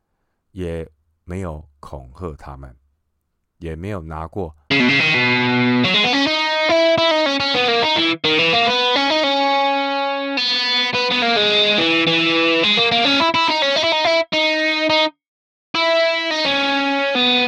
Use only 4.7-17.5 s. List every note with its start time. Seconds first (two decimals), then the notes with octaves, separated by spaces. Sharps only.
4.71 C#3
4.80 B2
4.89 C#3
5.00 D#3
5.14 B2
5.84 F#3
5.94 G#3
6.04 B3
6.13 C#4
6.27 D#4
6.69 E4
6.98 E4
7.11 D#4
7.26 C#4
7.40 C#4
7.55 B3
7.68 A#3
7.83 D#4
7.96 E3
8.25 D#3
8.39 E3
8.53 A#3
8.67 B3
8.96 C#4
9.10 D#4
9.23 C#4
10.37 B3
10.94 B3
11.11 B3
11.22 A#3
11.36 G#3
11.78 E3
12.07 E3
12.63 G#3
12.78 A#3
12.92 A#3
13.05 C#4
13.20 E4
13.34 E4
13.48 D#4
13.62 C#4
13.76 D#4
13.84 E4
13.92 D#4
14.05 E4
14.33 D#4
14.90 D#4
15.75 E4
16.31 D#4
16.45 C#4
17.16 B3